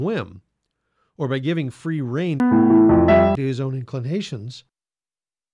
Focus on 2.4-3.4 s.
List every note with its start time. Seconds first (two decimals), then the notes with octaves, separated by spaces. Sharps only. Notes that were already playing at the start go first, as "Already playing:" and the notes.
Already playing: B3
2.51 A2
2.70 E3
2.89 F2
3.08 G3 E5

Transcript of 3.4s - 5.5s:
to his own inclinations,